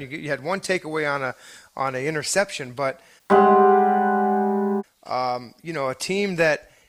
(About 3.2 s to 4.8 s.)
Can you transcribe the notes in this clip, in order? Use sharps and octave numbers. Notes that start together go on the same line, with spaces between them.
G3 G#3 F#5